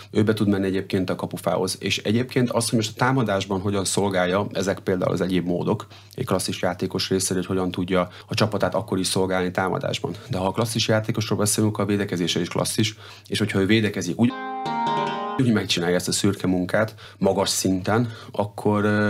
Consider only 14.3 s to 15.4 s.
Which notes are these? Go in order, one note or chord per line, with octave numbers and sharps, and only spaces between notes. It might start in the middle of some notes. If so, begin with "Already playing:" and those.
Already playing: G#3 C4
A#3
G#3
G3
G#3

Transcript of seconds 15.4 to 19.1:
hogy megcsinálja ezt a szürke munkát magas szinten, akkor,